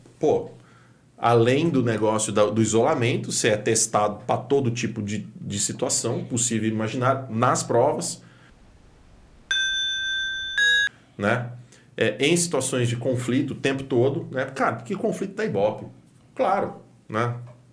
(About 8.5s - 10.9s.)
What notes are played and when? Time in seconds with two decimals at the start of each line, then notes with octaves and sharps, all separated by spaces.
9.51 G6
10.58 G#6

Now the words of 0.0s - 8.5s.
pô, além do negócio da- do isolamento, você é testado para todo tipo de, de situação possível e imaginar nas provas,